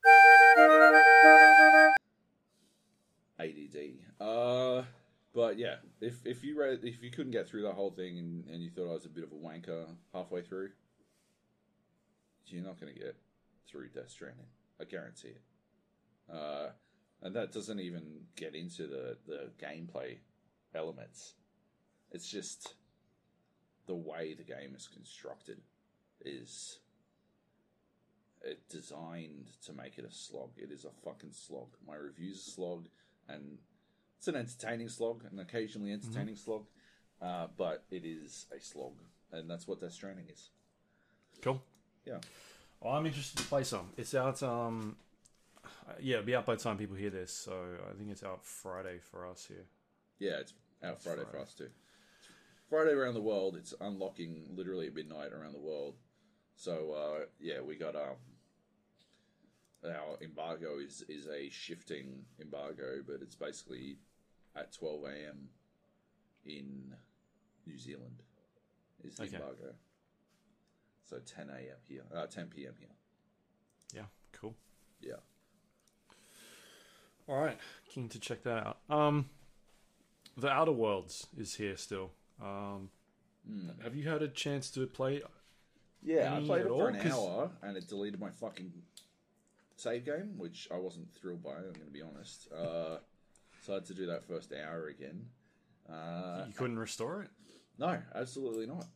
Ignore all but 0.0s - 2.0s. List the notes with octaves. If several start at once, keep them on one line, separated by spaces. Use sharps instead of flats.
A#4 G5 G6
A#4
A#4
D#4 F5 F6
A#4 D#5 D#6
F5 F6
A#4 G5 G6
A#4
D#4
D#4
D#4
D#4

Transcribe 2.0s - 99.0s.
ADD. Uh, but yeah, if if you read if you couldn't get through that whole thing and, and you thought I was a bit of a wanker halfway through, you're not gonna get through Death Stranding. I guarantee it. Uh, and that doesn't even get into the the gameplay elements. It's just the way the game is constructed is it designed to make it a slog. It is a fucking slog. My review's a slog, and it's an entertaining slog, an occasionally entertaining slog, uh, but it is a slog, and that's what Death Stranding is. Cool. Yeah. Oh, I'm interested to play some. It's out. Um, yeah, it'll be out by the time people hear this. So I think it's out Friday for us here. Yeah, it's out Friday, for us too. Friday around the world. It's unlocking literally at midnight around the world. So uh, yeah, we got um our embargo is is a shifting embargo, but it's basically at twelve a.m. in New Zealand is the Okay. embargo. So ten a.m. here, uh, ten p.m. here. Yeah, cool. Yeah. All right, keen to check that out. Um, the Outer Worlds is here still. Um, have you had a chance to play? Yeah, I played it for an 'Cause- hour and it deleted my fucking save game, which I wasn't thrilled by. I'm going to be honest. Uh, so I had to do that first hour again. Uh, You couldn't restore it. no, absolutely not.